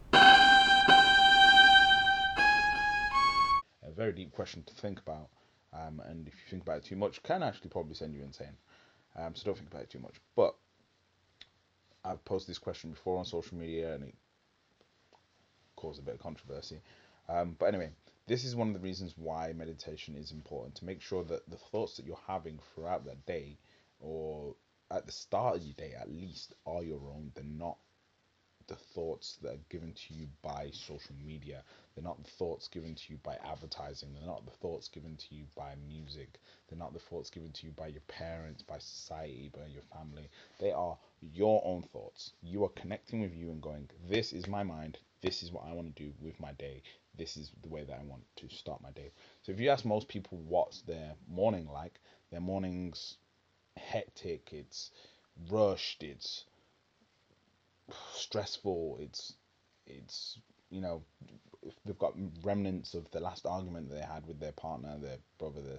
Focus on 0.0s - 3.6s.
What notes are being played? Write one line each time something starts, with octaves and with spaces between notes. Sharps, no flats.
G5
G5
G#5
G#5
C#6